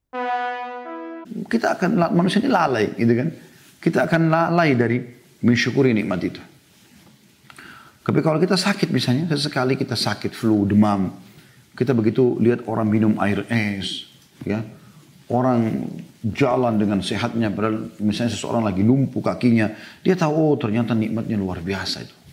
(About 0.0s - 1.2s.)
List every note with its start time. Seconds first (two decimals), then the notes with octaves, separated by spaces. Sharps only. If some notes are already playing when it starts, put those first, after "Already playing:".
0.14 B3
0.86 E4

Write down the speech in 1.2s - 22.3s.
kita akan manusia ini lalai, gitu kan? Kita akan lalai dari mensyukuri nikmat itu. Tapi kalau kita sakit misalnya, sesekali kita sakit flu, demam, kita begitu lihat orang minum air es, ya, orang jalan dengan sehatnya, padahal misalnya seseorang lagi lumpuh kakinya, dia tahu oh ternyata nikmatnya luar biasa itu.